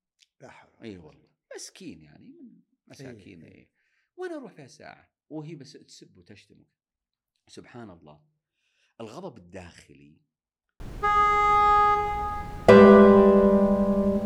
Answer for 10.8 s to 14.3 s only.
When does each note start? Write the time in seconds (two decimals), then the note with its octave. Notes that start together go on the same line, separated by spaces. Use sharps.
11.03 G#4
12.68 G3 G#3 G4 B4 E5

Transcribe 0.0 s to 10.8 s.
لا حول إي. والله مسكين يعني من مساكين إيه. إيه. وين أروح في الساعة؟ وهي بس تسب وتشتم سبحان الله. الغضب الداخلي